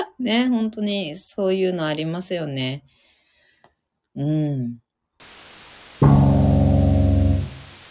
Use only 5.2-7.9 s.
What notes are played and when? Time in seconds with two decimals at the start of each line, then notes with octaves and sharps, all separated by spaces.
6.02 F#1 C#2 C3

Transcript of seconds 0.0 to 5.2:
ね、本当にそういうのありますよね。うん。